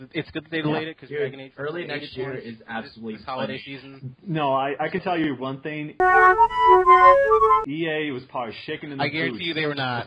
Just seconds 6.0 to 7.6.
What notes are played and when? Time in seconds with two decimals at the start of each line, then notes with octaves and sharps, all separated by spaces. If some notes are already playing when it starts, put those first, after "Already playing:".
Already playing: F#4
6.11 A4 G5
6.20 C#6
6.29 A4
6.39 A#5
6.48 A4 B5
6.66 F#4
6.84 F#4 C6
7.03 C#5
7.21 A4
7.31 D6
7.39 A4 C#6
7.49 C6